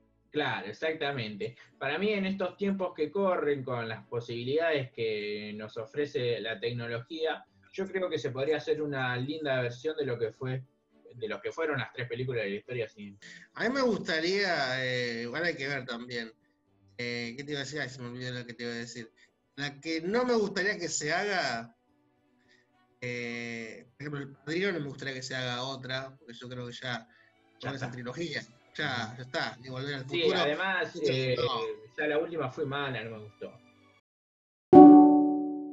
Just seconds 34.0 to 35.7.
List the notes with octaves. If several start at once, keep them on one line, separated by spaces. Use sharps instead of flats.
D4 F#4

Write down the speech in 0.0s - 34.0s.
Claro, exactamente. Para mí en estos tiempos que corren con las posibilidades que nos ofrece la tecnología, yo creo que se podría hacer una linda versión de lo que fue de lo que fueron las tres películas de la historia sin A mí me gustaría, eh, igual hay que ver también. Eh, ¿Qué te iba a decir? Ay, se me olvidó lo que te iba a decir. La que no me gustaría que se haga, eh, por ejemplo, El Padrino no me gustaría que se haga otra, porque yo creo que ya, Ya con esa trilogía, ya, ya está, ni volver al Sí, futuro. además Sí, eh, no. ya la última fue mala, no me gustó.